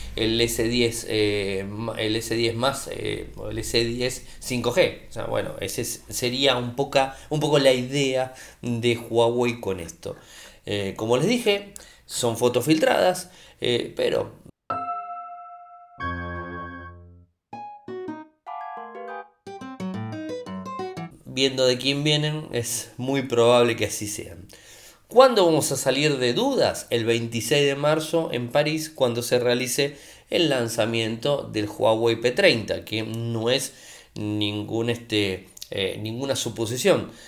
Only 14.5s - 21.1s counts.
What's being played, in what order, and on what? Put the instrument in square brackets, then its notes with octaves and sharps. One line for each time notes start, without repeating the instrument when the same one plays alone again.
[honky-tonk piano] F5 E6
[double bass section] F2 [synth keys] C#6 G6 G#6
[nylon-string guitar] G#5
F#4
D#4
[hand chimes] F5 F#5 G#5 A5 B5 D6
G#6
A3 A#4 C6
G4 B4 F5
G5 G#5 B5 D#6 G6
[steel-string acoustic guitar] G4
C4
F#3
A2
D#4
B4
F#2
C5
F#4
E3